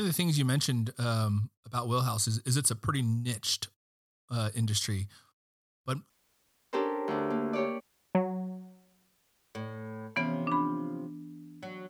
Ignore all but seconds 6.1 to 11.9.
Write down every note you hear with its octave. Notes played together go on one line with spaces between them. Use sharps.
C#4 D4 G4 A4 A#4 C5
D2 D4
A#3
G4 C#5 D5
F#3
A2
C3 E3 F3 B3 C#4
D4 B5
F#3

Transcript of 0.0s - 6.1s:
of the things you mentioned um, about Wheelhouse is, is it's a pretty niched uh, industry. But